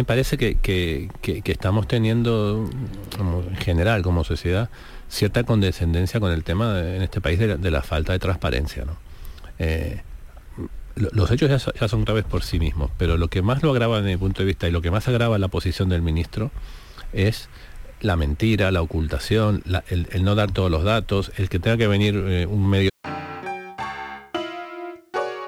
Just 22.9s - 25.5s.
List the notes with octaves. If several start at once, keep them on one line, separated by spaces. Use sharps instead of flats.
F2 D3 D#3
F#3 G5
C#2 A5 C#6
E4 F4 D#5 F#7
F#4 G#4 A#4 C#5 D5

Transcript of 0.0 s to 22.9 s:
parece que, que, que, que estamos teniendo como, en general como sociedad cierta condescendencia con el tema de, en este país de la, de la, falta de transparencia ¿no? eh, los hechos ya, ya, son graves por sí mismos, pero lo que más lo agrava desde mi punto de vista y lo que más agrava la posición del ministro es la mentira, la ocultación, el, no dar todos los datos, el que tenga que venir eh, un medio